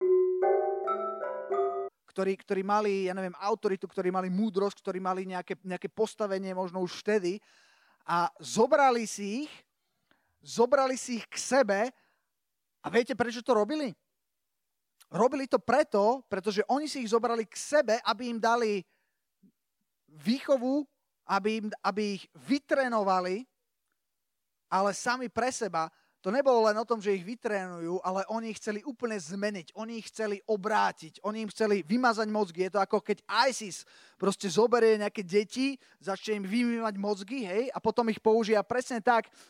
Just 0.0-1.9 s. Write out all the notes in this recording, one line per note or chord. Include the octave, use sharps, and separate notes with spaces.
F#4
G4 A4 C#5 D#5 F#5 G5
E5 E6
C5 D5 B5
G4 F5 D#6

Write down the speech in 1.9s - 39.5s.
ktorí, ktorí mali, ja neviem, autoritu, ktorí mali múdrosť, ktorí mali nejaké, nejaké postavenie možno už vtedy. A zobrali si ich, zobrali si ich k sebe a viete, prečo to robili? Robili to preto, pretože oni si ich zobrali k sebe, aby im dali výchovu, aby, im, aby ich vytrenovali, ale sami pre seba to nebolo len o tom, že ich vytrénujú, ale oni ich chceli úplne zmeniť, oni ich chceli obrátiť, oni im chceli vymazať mozgy. Je to ako keď ISIS proste zoberie nejaké deti, začne im vymývať mozgy, hej, a potom ich použia presne tak.